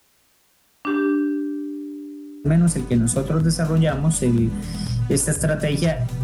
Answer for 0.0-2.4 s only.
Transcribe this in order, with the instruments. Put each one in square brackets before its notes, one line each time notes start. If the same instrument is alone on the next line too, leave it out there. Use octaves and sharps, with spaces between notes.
[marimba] D4 G4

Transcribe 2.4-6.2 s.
menos el que nosotros desarrollamos, esta estrategia,